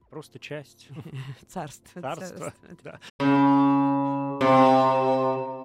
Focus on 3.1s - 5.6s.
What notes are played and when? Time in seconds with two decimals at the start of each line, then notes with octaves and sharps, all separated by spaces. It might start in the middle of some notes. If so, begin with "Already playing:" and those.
3.20 C#3
4.41 C3